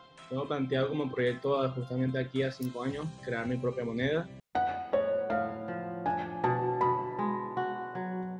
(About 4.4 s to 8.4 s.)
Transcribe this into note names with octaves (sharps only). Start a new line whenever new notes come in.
B3 F#5
A2 C#5
A2 F5
F3
D4 G#5
B2 A5
B2 B5
G#3
F#4
F#3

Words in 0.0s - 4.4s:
tengo planteado como proyecto justamente aquí a cinco años crear mi propia moneda.